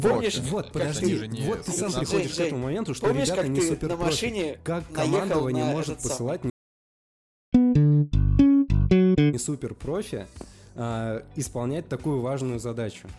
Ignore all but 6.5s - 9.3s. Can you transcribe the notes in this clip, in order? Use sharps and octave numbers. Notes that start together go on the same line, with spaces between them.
B3
D3
G1
C#4
G1
F#3
D3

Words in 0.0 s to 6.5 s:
помнишь, Вот, подожди, же не вот ты сам приходишь Жень, к этому моменту, что помнишь, ребята не супер на машине Как командование может посылать сам.